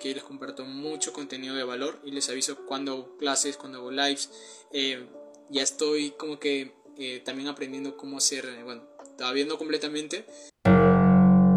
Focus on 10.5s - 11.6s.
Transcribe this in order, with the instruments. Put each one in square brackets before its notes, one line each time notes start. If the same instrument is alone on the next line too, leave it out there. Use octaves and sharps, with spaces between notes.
[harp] F#1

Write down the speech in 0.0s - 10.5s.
que ahí les comparto mucho contenido de valor y les aviso cuando hago clases, cuando hago lives. Eh, ya estoy como que eh, también aprendiendo cómo hacer, eh, bueno, todavía no completamente,